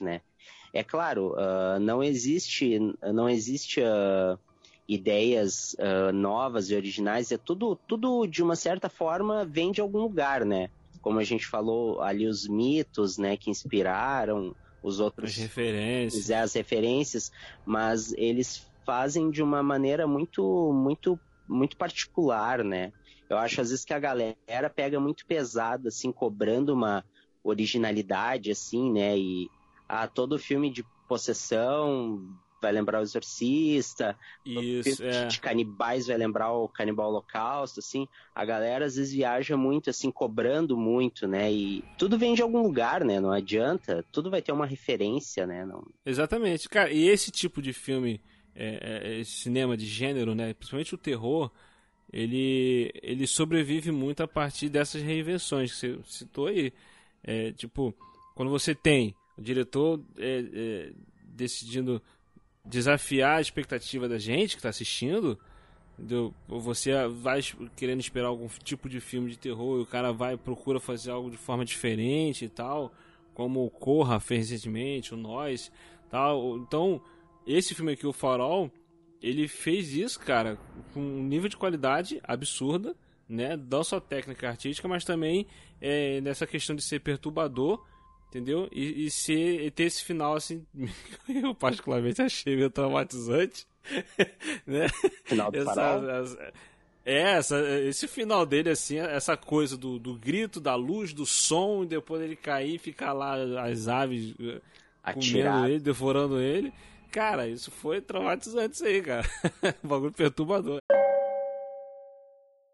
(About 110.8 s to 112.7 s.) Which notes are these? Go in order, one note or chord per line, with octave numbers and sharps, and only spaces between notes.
C#5 G5